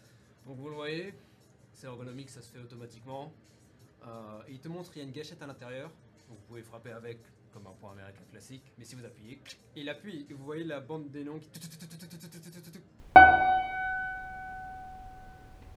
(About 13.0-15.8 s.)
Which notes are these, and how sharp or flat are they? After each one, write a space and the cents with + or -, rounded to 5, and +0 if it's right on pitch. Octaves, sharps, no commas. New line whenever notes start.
F#5 +25